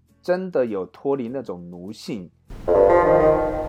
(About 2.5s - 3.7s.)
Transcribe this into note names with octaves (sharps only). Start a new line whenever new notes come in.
F2
G2
F3
D#3
D#3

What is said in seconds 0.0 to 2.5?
真的有脱离那种奴性，